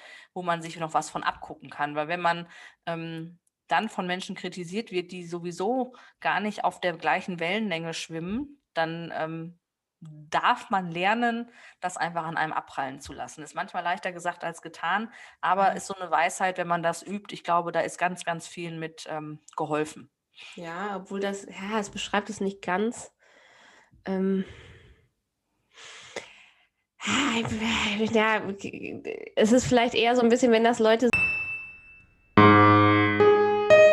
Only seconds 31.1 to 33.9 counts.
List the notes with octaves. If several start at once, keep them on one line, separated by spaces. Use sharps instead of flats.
E7
G#2
G#4
D#5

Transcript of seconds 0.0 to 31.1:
wo man sich noch was von abgucken kann. Weil wenn man ähm, dann von Menschen kritisiert wird, die sowieso gar nicht auf der gleichen Wellenlänge schwimmen, dann ähm, darf man lernen, das einfach an einem abprallen zu lassen. Ist manchmal leichter gesagt als getan, aber Mhm. ist so eine Weisheit, wenn man das übt. Ich glaube, da ist ganz, ganz vielen mit ähm, geholfen. Ja, obwohl das, ja, es beschreibt es nicht ganz. Ähm, ja, es ist vielleicht eher so ein bisschen, wenn das Leute